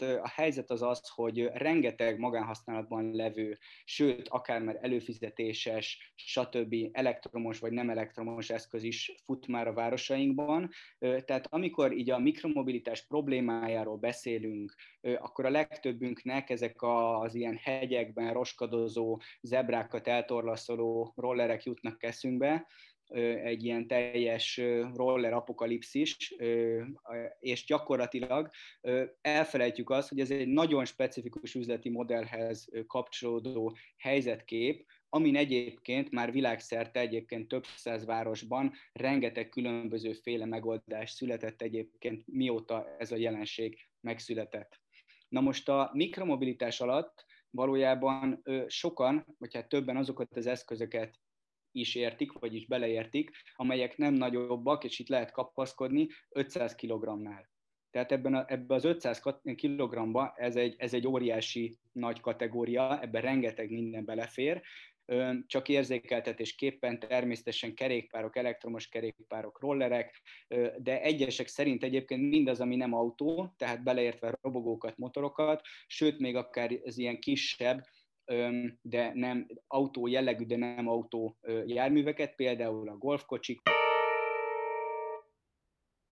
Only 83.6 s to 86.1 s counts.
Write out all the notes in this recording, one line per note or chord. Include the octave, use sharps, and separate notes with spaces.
A4 A#4 D5 D#5